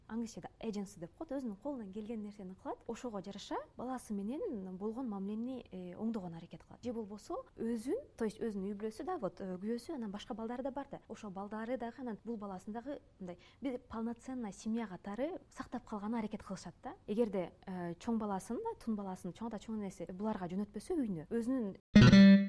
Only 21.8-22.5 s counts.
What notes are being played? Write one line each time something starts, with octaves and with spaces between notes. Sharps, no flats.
G#3
B2
F3
G3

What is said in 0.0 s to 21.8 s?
Англисчеде эженси деп коет өзүнүн колунан келген нерсени кылат ошого жараша баласы менен болгон мамилени э, оңдогонго аракет кылат. Же болбосо өзүн то есть өзүнүн үй бүлөсү да вот э, күйөөсү анан башка балдары да бар да. Ошол балдары дагы анан бул баласын дагы мындай бир полноценная семья катары сактап калганына аракет кылышат да. Эгерде э, чоң баласын да тун баласын чоң ата чоң энеси буларга жөнөтпөсө үйүнө өзүнүн